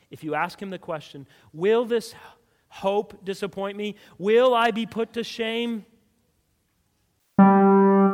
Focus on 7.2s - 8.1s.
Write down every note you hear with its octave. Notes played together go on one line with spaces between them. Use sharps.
G3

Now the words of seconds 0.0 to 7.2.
if you ask him the question, will this hope disappoint me? Will I be put to shame?